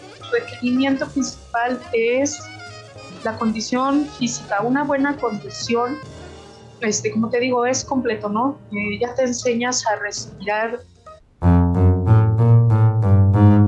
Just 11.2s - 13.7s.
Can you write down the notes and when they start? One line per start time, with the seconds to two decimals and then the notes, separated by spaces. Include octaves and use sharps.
11.43 F2
11.74 F#2
12.07 A2
12.38 A#2
12.70 A2
13.02 G2
13.34 G#2